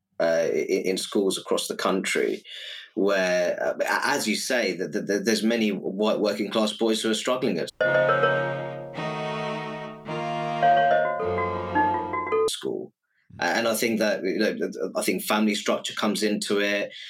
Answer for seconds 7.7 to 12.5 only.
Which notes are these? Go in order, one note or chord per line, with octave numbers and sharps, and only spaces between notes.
C#3 F3 A#3 D#4 C5 D#5
C5 D#5
A#4 C#5
A#4 C#5
D#3 A3 D#4 F#4
D#3 A#3 F4
C#5 F5
C#5 F5
C5 D#5
F#4
F#2 F3 A#3 A4
F#4
F4
D#4
F4
F#4
F#4
A4